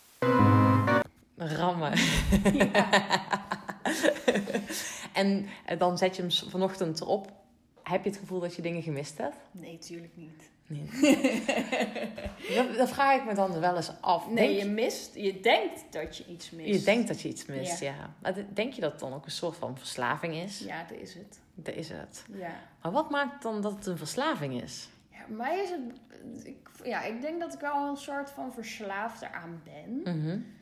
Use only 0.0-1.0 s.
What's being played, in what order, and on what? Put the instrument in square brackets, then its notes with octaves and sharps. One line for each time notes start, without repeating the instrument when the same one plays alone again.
[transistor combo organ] B2 C4 [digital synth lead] B4
[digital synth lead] G#2
[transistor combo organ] A#3 C#4 F#4 [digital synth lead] D5